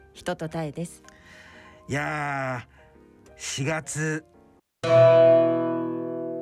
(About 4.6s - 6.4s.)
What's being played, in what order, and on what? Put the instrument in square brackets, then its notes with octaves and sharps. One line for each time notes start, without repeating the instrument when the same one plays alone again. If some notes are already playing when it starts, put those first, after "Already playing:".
[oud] B2 E3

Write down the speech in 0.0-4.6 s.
人とたえです。いやー4月